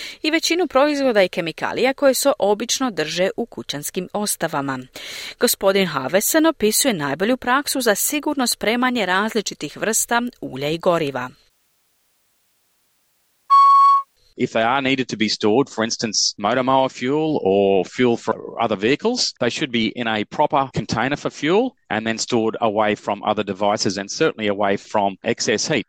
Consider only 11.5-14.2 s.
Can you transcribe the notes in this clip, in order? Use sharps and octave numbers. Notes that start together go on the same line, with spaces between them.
C#6